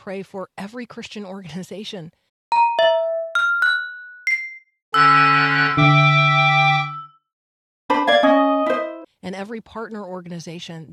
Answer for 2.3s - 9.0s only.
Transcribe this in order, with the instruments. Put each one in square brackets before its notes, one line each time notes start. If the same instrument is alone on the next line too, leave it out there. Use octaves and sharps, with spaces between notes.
[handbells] A#5
E5
F6
F#6
C7
[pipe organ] D3 C#4 F#6 [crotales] E6
[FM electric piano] D3 [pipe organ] E5 G5 D6
[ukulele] D4 C5 B5
[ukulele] D5 F5 [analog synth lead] G#6
[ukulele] C#4 [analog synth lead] D#5
[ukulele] E4 C5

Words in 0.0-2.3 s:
pray for every Christian organization